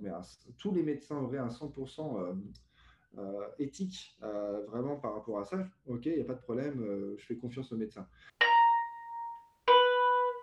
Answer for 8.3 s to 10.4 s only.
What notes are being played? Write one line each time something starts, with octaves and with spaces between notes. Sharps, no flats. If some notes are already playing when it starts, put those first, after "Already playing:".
A#5
B4